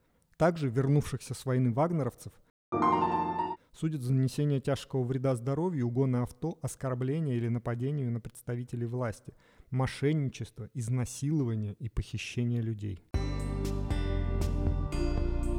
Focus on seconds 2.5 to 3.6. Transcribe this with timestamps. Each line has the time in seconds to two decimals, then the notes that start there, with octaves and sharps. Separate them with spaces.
2.72 F1 F2 D#3 A#3 D6
2.82 C6
2.92 A#5
3.01 A5
3.11 A5
3.39 A#5